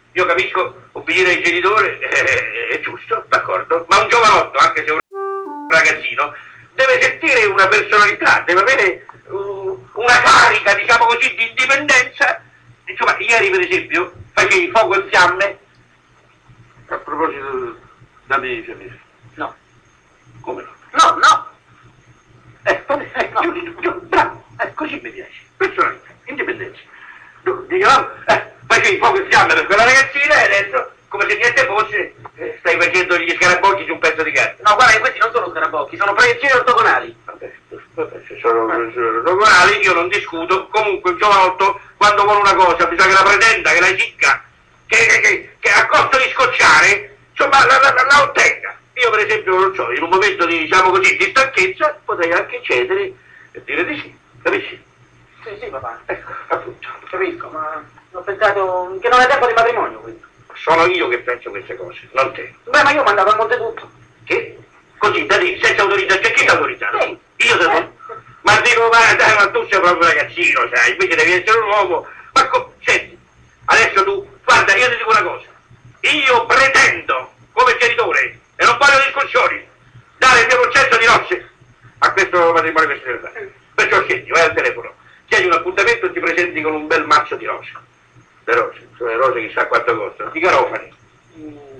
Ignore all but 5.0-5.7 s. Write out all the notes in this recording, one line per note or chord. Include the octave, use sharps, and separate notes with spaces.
G4
D4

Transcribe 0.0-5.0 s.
Io capisco, obbedire ai genitori eh, è giusto, d'accordo, ma un giovanotto, anche se un